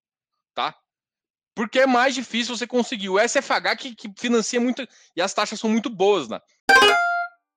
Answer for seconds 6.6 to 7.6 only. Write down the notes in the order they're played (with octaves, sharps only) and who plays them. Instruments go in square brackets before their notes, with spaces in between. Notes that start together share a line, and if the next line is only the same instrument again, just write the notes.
[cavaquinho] G5
C5
G#4
F5